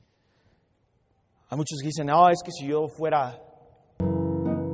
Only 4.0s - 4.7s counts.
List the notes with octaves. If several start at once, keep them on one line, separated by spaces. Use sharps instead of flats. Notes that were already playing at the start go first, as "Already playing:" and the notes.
Already playing: F#2 C#3 E3
B3 D#4